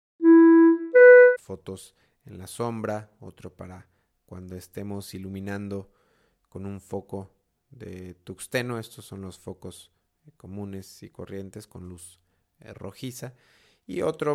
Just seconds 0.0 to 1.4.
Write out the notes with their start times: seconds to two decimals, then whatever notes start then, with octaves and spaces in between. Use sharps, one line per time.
0.23 E4
0.94 B4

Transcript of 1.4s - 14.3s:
fotos en la sombra, otro para cuando estemos iluminando con un foco de tuxteno. Estos son los focos comunes y corrientes con luz eh, rojiza. Y otro